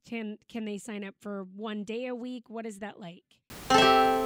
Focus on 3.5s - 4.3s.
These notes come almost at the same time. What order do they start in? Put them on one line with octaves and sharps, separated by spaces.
C4 A4 E5 G4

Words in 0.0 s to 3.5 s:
Can, can they sign up for one day a week? What is that like?